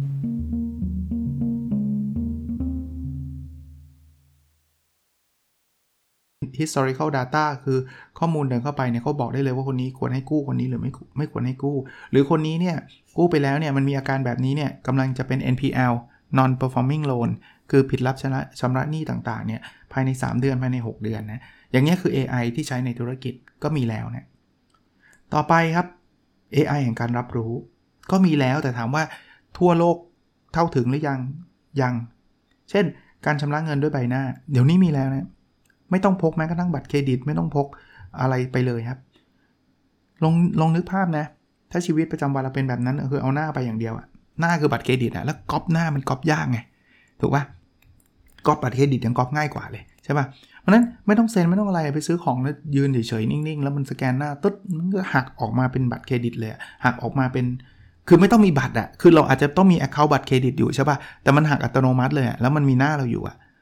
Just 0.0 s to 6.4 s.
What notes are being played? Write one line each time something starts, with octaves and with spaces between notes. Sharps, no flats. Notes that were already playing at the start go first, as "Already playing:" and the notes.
Already playing: C#3
A#3
D#2
A#3
D#2 F#3
A#3
C#3
A#3
C#3 G#3
D#2 A#3
A#3
D#2 C4
C#3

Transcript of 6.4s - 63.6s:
historical data คือ ข้อมูลเดินเข้าไปเนี่ยเขาบอกได้เลยว่าคนนี้ควรให้กู้คนนี้หรือไม่ไม่ควรให้กู้หรือคนนี้เนี่ย กู้ไปแล้วเนี่ยมันมีอาการแบบนี้เนี่ยกำลังจะเป็น NPL non performing loan คือผิดรับชำระชำระหนี้ต่างๆเนี่ย ภายใน 3 เดือนภายใน 6 เดือนนะอย่างนี้คือ AI ที่ใช้ในธุรกิจก็มีแล้วนะ ต่อไปครับ AI แห่งการรับรู้ ก็มีแล้วแต่ถามว่าทั่วโลกเท่าถึงหรือยังยังเช่นการชำระเงินด้วยใบหน้า เดี๋ยวนี้มีแล้วนะไม่ต้องพกแม้กระทั่งบัตรเครดิต ไม่ต้องพกอะไรไปเลยครับลองลองนึกภาพนะถ้าชีวิตประจำวันเราเป็นแบบนั้นคือเอาหน้าไปอย่างเดียวอะหน้าคือบัตรเครดิตอะแล้วก๊อปหน้ามันก๊อปยากไงถูกปะก๊อปบัตรเครดิตยังก๊อปง่ายกว่าเลยใช่ปะเพราะนั้นไม่ต้องเซ็นไม่ต้องอะไรไปซื้อของแล้วยืนเฉยๆนิ่งๆ แล้วมันสแกนหน้าตึ๊ดมันก็หักออกมาเป็นบัตรเครดิตเลยหักออกมาเป็น คือไม่ต้องมีบัตรอะคือเราอาจจะต้องมี account บัตรเครดิตอยู่ใช่ปะแต่มันหักอัตโนมัติเลยอะแล้วมันมีหน้าเราอยู่อะ